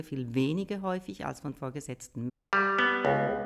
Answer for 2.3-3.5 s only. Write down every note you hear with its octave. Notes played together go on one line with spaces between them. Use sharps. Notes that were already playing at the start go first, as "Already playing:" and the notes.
G3
B3
C#2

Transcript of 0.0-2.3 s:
viel weniger häufig als von vorgesetzten